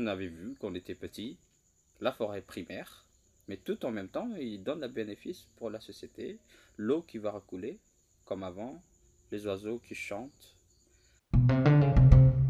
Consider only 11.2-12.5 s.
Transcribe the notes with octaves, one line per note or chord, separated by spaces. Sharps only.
B2
C3
D3
C#3
C3
C3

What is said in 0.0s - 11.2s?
on avait vu quand on était petit, la forêt primaire, mais tout en même temps, il donne un bénéfice pour la société, l'eau qui va recouler, comme avant, les oiseaux qui chantent,